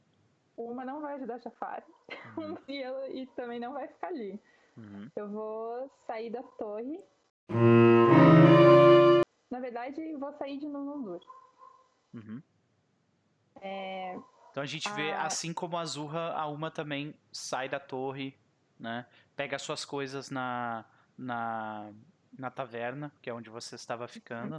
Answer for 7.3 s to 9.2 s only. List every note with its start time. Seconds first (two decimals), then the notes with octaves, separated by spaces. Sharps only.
7.52 A#2
8.09 C#3 E3 D#4
8.45 F4 D5